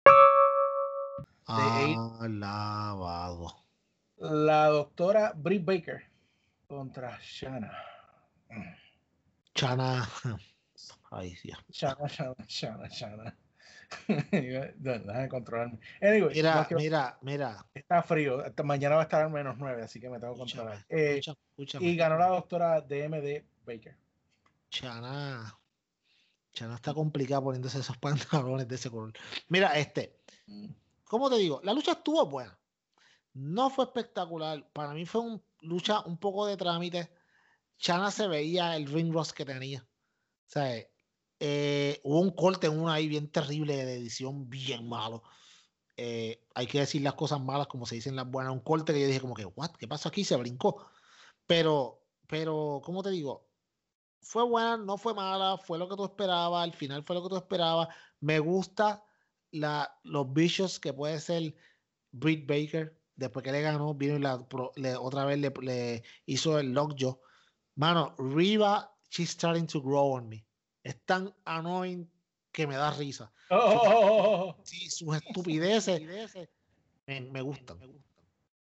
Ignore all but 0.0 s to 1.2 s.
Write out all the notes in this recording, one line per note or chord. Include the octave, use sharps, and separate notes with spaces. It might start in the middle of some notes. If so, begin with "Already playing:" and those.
C#5 C#6 D6 E6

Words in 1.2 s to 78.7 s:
Alabado. La doctora Britt Baker contra Shana. Shana. Ay, Dios. Shana, Shana, Shana, Shana. Déjame controlarme. mira, mira, mira. Está frío. mañana va a estar al menos 9, así que me tengo que controlar. Eh, y ganó la doctora DMD Baker. Chana. Chana está complicada poniéndose esos pantalones de ese color. Mira, este. Mm. ¿Cómo te digo? La lucha estuvo buena. No fue espectacular. Para mí fue una lucha un poco de trámite. Chana se veía el ring rust que tenía. O sea, eh, hubo un corte en una ahí bien terrible de edición, bien malo. eh, hay que decir las cosas malas como se dicen las buenas. Un corte que yo dije como que, what, ¿qué pasó aquí? Se brincó. Pero, pero, ¿cómo te digo? Fue buena, no fue mala, fue lo que tú esperabas, al final fue lo que tú esperabas. Me gusta la, los bichos que puede ser Britt Baker, después que le ganó, vino y la, otra vez le, hizo el lockjaw. Mano, Riva, she's starting to grow on me. Es tan annoying que me da risa. Oh. Sí, sus estupideces me, gustan.